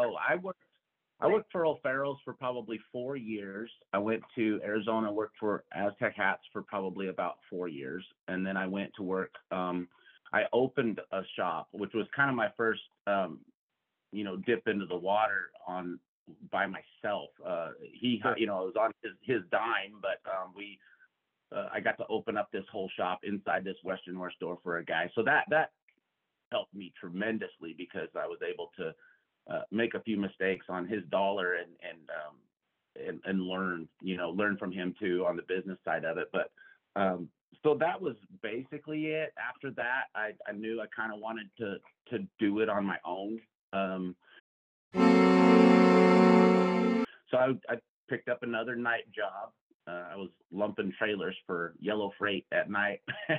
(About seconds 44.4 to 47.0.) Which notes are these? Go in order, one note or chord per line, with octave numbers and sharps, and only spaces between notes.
F#3 A#3 C4 A4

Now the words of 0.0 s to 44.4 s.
No, I worked. I worked for O'Farrell's for probably four years. I went to Arizona, worked for Aztec Hats for probably about four years, and then I went to work. Um, I opened a shop, which was kind of my first, um, you know, dip into the water on by myself. Uh, he, you know, it was on his, his dime, but um, we, uh, I got to open up this whole shop inside this Western Wear store for a guy. So that that helped me tremendously because I was able to uh, make a few mistakes on his dollar and and um, and, and learn, you know, learn from him too on the business side of it. But um, so that was basically it. After that, I, I knew I kind of wanted to to do it on my own. Um,